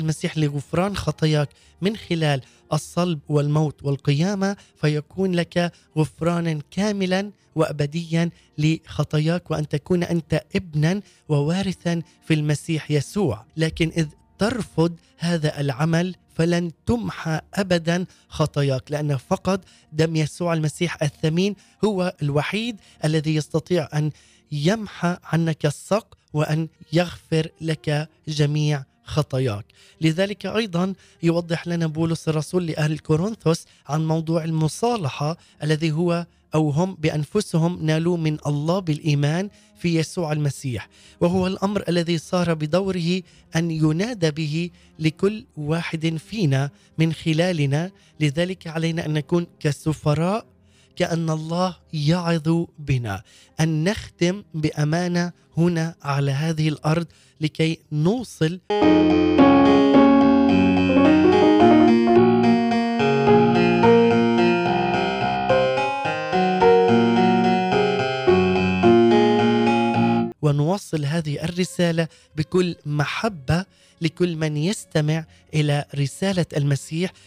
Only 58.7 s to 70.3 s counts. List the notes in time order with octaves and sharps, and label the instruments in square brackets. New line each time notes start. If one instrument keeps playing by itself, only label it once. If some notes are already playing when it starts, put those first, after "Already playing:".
Already playing: [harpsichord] G#3
[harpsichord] F2 [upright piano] D#4
[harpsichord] F2
[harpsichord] C2 [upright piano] C#4
[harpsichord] G#3
[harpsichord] D#2 [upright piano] C#4
[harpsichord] D#2
F#2
F#2
[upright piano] C4
C#4
[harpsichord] D#3 [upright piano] D#4
[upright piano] F#4
[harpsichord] G#3
[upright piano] D#4
[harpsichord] A#2 [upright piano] F4
[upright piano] D#4
F4
[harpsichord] A#3
[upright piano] F4
[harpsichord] A#1 [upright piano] F#4
[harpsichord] A#3
A#3
C#3
[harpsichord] A#1 [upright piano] G#4
[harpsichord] F3
[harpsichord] A#2 [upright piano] A#4
[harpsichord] A#2
F3
C2
C3
C2
[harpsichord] C3 [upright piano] C5
[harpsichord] C#4
D#3
F#3
[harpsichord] F#3 [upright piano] A#4
[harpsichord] A#2
F#3
F#3
[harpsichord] C3 [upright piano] G#4
[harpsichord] C3
[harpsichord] F#2 [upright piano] F#4
[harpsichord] F#2
[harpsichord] A#2 [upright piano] F4
[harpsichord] G#3
A#2
C#4
A#1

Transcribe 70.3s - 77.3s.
ونوصل هذه الرسالة بكل محبة لكل من يستمع إلى رسالة المسيح